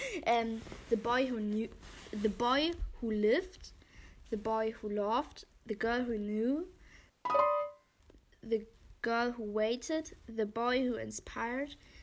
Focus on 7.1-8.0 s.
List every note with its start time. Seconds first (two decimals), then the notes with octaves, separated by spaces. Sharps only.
7.25 B5
7.30 D#6
7.34 D5
7.39 C6